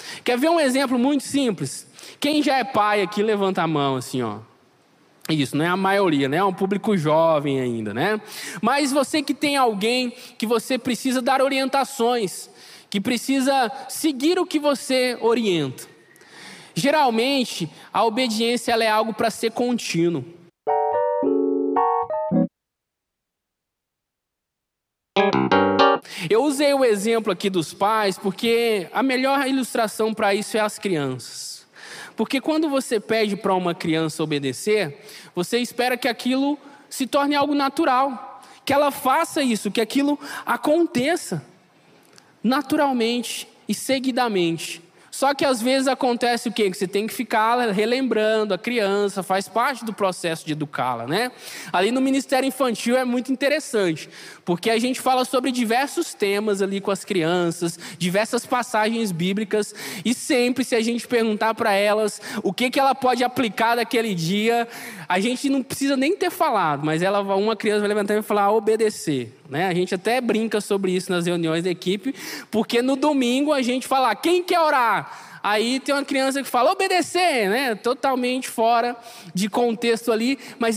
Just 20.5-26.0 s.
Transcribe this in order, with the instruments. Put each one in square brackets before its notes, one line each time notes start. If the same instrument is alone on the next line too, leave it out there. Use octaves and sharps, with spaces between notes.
[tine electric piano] A4 D5 F#5 G5 A#5
B4 D5 A#5
C#4 F#4 G#4 A4
A#4 F#5 G5 A5 A#5 C#6
D#5 A5
F3 G#3 B3 D#4 C#5
[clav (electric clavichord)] G3 G#3 G#5
C2
G2 C#4 A#4 G5
C#4 G4 A#4 D5